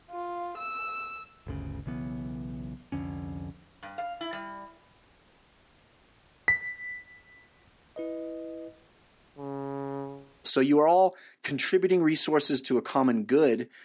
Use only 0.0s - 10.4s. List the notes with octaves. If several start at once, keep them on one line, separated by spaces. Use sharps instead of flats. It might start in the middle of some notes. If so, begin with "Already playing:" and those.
F4
E6
G1 D2 C#3
B1 C#3 E3 B3
C2 F2 D3 C#4
G2
F5
E4
G3
B6
E4 B4 D#5
C#3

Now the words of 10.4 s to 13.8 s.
So you are all contributing resources to a common good